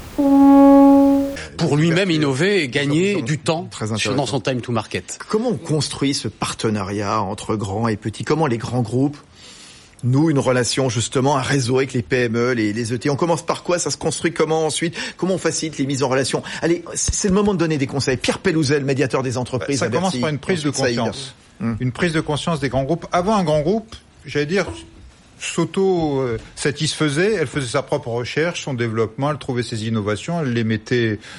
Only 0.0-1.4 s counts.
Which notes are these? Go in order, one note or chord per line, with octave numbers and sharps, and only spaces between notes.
C#4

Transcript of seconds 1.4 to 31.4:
pour lui-même innover et gagner du temps dans son time to market. Comment on construit ce partenariat entre grands et petits? Comment les grands groupes nous une relation justement, un réseau avec les PME, les, les ET. On commence par quoi? Ça se construit comment ensuite? Comment on facilite les mises en relation? Allez, c'est le moment de donner des conseils. Pierre Pelouzel, médiateur des entreprises. Ça commence par une prise de conscience. Une prise de conscience des grands groupes. Avant un grand groupe, j'allais dire, s'auto-satisfaisait, elle faisait sa propre recherche, son développement, elle trouvait ses innovations, elle les mettait